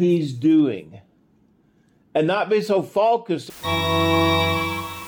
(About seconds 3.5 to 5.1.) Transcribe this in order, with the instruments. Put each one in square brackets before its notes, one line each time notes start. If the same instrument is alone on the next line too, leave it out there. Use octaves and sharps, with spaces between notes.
[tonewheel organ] F#2 A#6 [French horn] E3 [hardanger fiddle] E4 A#5 [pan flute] C#6